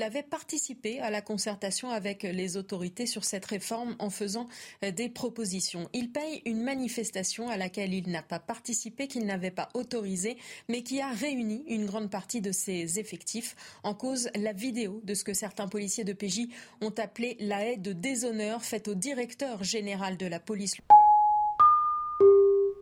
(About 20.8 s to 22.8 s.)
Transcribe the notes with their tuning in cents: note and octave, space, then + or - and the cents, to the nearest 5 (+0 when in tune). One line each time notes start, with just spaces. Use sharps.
G#5 +20
D#6 -45
G4 +20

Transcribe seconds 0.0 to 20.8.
avait participé à la concertation avec les autorités sur cette réforme en faisant des propositions. Il paye une manifestation à laquelle il n'a pas participé, qu'il n'avait pas autorisée, mais qui a réuni une grande partie de ses effectifs. En cause, la vidéo de ce que certains policiers de PJ ont appelé la haie de déshonneur faite au directeur général de la police